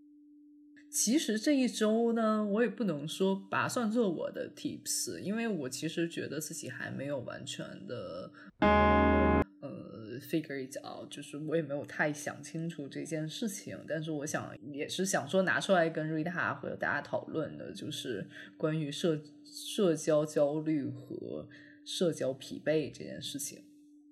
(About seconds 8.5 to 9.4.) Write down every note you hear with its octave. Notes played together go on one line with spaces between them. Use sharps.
D#2 C#3 F#3 G#3 C#4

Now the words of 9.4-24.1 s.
呃 figure it out，就是我也没有太想清楚这件事情。但是我想也是想说拿出来跟瑞塔和大家讨论的，就是关于社社交焦虑和社交疲惫这件事情。